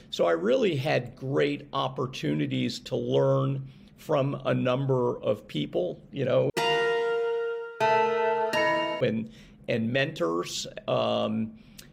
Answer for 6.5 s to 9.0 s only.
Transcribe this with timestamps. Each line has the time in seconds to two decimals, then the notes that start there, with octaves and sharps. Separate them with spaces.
6.57 A#4 B4 F5 A#5
7.80 A3 A#4 E5 A5
8.53 E3 D#5 A#5 B5 C#7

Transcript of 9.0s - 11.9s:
and and mentors. Um,